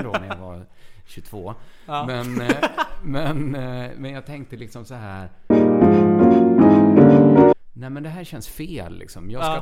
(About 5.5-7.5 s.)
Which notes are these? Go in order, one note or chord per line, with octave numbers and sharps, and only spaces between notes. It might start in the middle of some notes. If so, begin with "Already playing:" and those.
Already playing: A#2 G3 A#3 D#4 G#4
G#2 F3 G#3
F#3 A#3 C#4 F4
G#2 E3 G#3 C4 D#4
D3 G3 A#3 C#4
D4 F#4 A#4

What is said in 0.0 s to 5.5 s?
då när jag var 22. Ja. Men, eh, men, eh, men jag tänkte liksom så här,